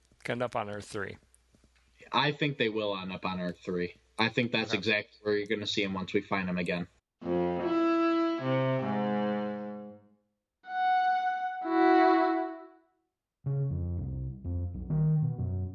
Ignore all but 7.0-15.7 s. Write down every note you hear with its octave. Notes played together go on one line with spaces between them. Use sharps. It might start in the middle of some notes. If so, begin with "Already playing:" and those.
F2
E4
C3
G#2
F#5
E4 F#4
C#3
F2
C2
F2
B1
D#3
B2
F#2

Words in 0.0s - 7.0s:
end up on Earth 3. I think they will end up on Earth 3. I think that's exactly where you're going to see them once we find them again.